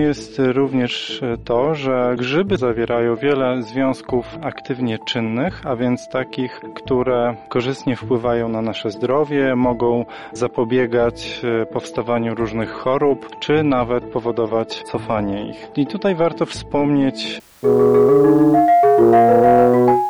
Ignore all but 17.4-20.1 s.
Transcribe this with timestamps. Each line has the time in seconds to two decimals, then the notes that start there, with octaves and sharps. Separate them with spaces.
17.64 B2 G#4
17.79 G#4
17.94 G#4
18.08 D3 G#4
18.24 D#4
18.39 D#4
18.54 F5
18.68 F5
18.83 G#4
18.98 A#2 F4
19.13 F5
19.28 B4
19.43 B2 F5
19.58 B4
19.74 F#4
19.88 G#5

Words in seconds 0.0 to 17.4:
jest również to, że grzyby zawierają wiele związków aktywnie czynnych, a więc takich, które korzystnie wpływają na nasze zdrowie, mogą zapobiegać e, powstawaniu różnych chorób, czy nawet powodować cofanie ich. I tutaj warto wspomnieć